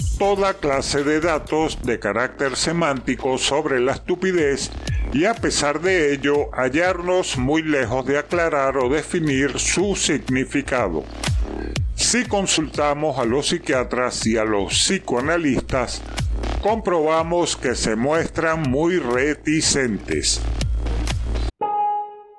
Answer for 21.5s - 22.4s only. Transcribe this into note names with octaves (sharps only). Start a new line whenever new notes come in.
G#4